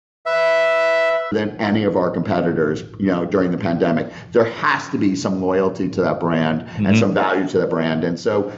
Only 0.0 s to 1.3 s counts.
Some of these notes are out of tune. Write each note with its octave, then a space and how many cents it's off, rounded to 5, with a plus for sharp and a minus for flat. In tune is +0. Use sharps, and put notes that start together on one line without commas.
B4 +0 E5 +0